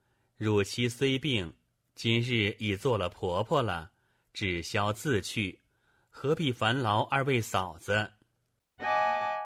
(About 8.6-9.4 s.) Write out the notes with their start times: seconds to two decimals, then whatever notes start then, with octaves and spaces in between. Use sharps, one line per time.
8.80 D#5 F#5 G#5 A5 D6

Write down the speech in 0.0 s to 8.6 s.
：“汝妻虽病，今日已做了婆婆了，只消自去，何必烦劳二位嫂子？”